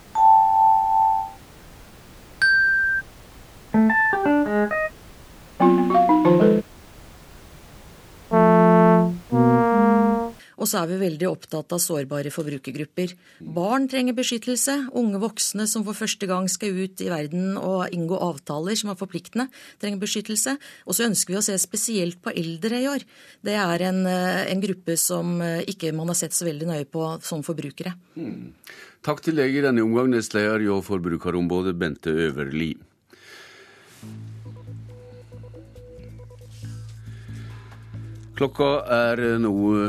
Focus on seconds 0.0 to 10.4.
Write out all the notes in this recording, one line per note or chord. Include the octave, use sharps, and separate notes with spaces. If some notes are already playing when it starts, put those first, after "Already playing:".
G5 A5
G6
A3
A5
G4
D4
G#3
D#5
F#3 B3 C4 F4
B3
F#4 F5
D#4
D#3 F3 F4 C5 A5
G#3 A4 B4
F3 A3
B2 A#3
G#3